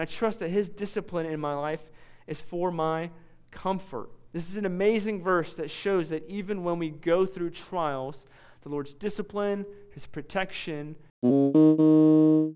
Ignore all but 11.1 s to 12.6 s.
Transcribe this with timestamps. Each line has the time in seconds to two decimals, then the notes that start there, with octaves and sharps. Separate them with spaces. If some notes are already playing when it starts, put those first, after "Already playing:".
11.23 B2
11.30 C#3
11.54 D#3
11.79 D#3